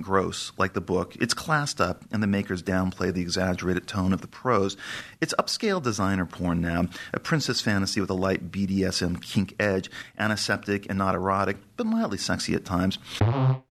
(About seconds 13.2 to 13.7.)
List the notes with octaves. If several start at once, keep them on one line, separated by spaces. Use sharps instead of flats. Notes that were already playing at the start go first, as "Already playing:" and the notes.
G#2
A#2
C#3
C3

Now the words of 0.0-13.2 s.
gross like the book. It's classed up, and the makers downplay the exaggerated tone of the prose. It's upscale designer porn now, a princess fantasy with a light BDSM kink edge, antiseptic and not erotic, but mildly sexy at times.